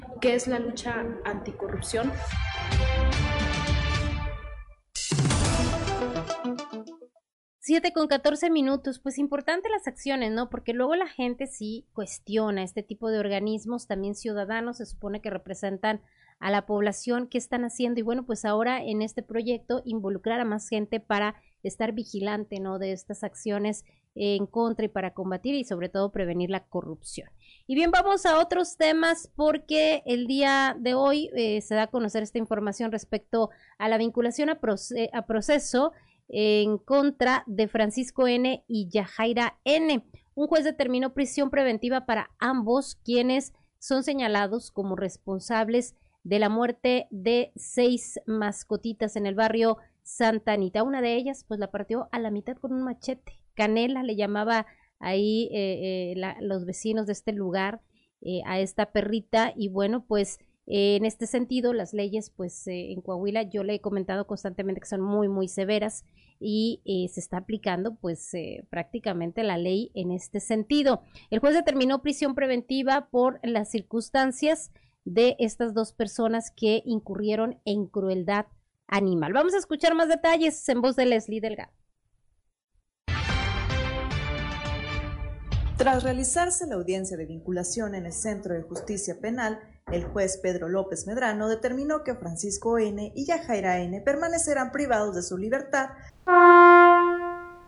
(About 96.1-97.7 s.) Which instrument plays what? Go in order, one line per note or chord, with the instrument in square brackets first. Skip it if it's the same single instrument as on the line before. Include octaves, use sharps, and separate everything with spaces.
[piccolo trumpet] F4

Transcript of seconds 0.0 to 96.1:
que es la lucha anticorrupción. 7 con 14 minutos, pues importante las acciones, ¿no? Porque luego la gente sí cuestiona este tipo de organismos, también ciudadanos, se supone que representan a la población, ¿qué están haciendo? Y bueno, pues ahora en este proyecto involucrar a más gente para estar vigilante, ¿no? De estas acciones en contra y para combatir y sobre todo prevenir la corrupción. Y bien, vamos a otros temas porque el día de hoy eh, se da a conocer esta información respecto a la vinculación a, a proceso en contra de Francisco N. y Yajaira N. Un juez determinó prisión preventiva para ambos, quienes son señalados como responsables de la muerte de seis mascotitas en el barrio Santa Anita. Una de ellas, pues la partió a la mitad con un machete. Canela le llamaba ahí eh, eh, los vecinos de este lugar. eh, a esta perrita y bueno, pues eh, en este sentido, las leyes, pues eh, en Coahuila yo le he comentado constantemente que son muy, muy severas y eh, se está aplicando pues prácticamente la ley en este sentido. El juez determinó prisión preventiva por las circunstancias de estas dos personas que incurrieron en crueldad animal. Vamos a escuchar más detalles en voz de Leslie Delgado. Tras realizarse la audiencia de vinculación en el Centro de Justicia Penal, el juez Pedro López Medrano determinó que Francisco N. y Yajaira N. permanecerán privados de su libertad